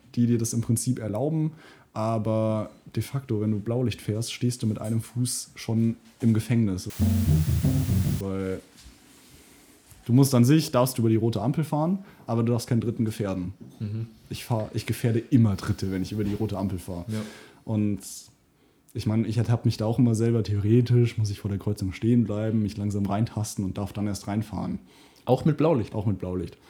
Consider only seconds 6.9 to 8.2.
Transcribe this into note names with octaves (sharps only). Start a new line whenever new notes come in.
F#2 G#3 A#3
E2 D3 D#3
E2 A2 C#3
D2 G2 C#3 C4
A#1 F#2 A#2
F#1 B1 A2 D3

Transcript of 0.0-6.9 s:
die dir das im Prinzip erlauben, aber de facto, wenn du Blaulicht fährst, stehst du mit einem Fuß schon im Gefängnis,